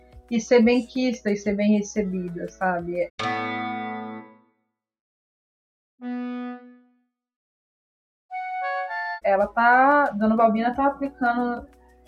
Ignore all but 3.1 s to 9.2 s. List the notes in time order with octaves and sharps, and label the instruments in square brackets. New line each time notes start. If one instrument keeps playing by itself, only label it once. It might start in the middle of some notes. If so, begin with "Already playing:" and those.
[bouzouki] A2 B3
[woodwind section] B3
[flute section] F#5
[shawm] C#5
[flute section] F5 [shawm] A5